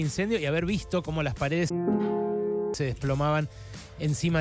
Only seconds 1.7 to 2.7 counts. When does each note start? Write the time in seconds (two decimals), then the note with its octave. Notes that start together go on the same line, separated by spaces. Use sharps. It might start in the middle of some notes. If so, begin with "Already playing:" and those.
Already playing: F3
1.87 G#3